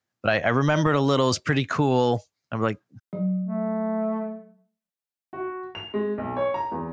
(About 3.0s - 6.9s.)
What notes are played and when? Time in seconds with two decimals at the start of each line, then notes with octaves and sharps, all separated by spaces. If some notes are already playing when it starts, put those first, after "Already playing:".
3.13 F#3
3.44 A3
5.33 F#4
5.75 F7
5.94 G#3
6.18 B1
6.37 C#5
6.54 A#5
6.72 E2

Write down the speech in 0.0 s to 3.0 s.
but I, I remember it a little. It's pretty cool." I'm like,